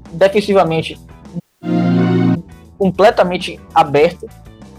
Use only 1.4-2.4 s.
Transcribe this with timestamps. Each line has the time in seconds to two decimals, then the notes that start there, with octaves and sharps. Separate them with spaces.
1.61 A#2 F3 C4 D#4 F4 F5
1.89 F#4 F#5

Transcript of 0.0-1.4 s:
Defensivamente,